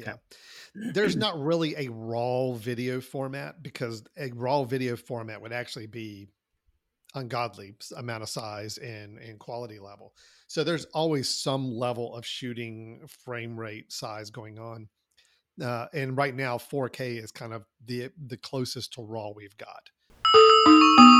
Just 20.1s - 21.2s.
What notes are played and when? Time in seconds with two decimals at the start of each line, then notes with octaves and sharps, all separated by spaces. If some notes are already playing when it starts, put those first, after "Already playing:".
20.25 E6
20.34 A4 D#6
20.50 E6
20.66 D#4 D#6
20.81 C#6
20.98 B3 D#6